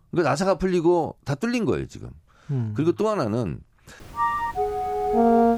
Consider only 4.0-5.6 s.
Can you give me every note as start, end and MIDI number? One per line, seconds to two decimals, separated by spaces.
4.16 4.48 82
4.16 4.48 86
4.56 5.41 68
4.56 5.41 78
5.14 5.53 58